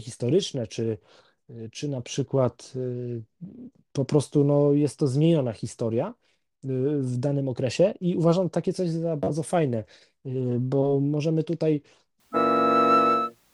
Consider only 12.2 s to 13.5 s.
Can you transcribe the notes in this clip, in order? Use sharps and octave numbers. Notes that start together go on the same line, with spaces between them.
A#2 E3 A#3 C#4 E6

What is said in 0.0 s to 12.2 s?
historyczne, czy, czy na przykład po prostu no, jest to zmieniona historia w danym okresie i uważam takie coś za bardzo fajne, bo możemy tutaj